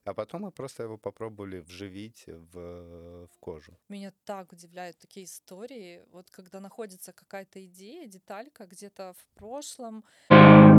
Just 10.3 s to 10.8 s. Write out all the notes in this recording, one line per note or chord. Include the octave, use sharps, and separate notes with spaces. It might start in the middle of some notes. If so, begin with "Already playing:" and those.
Already playing: G#2 D#3 G3 C5